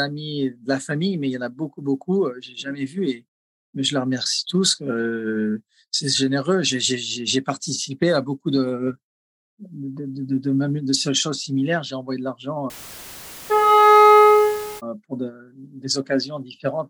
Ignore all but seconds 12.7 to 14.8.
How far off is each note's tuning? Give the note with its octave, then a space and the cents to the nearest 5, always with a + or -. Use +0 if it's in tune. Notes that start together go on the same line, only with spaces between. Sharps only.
G#4 +25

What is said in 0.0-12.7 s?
amis, de la famille, mais il y en a beaucoup, beaucoup, euh, j'ai jamais vu et mais je les remercie tous. Euh, c'est généreux. J'ai, participé à beaucoup de de, de, de, de, de choses similaires. J'ai envoyé de l'argent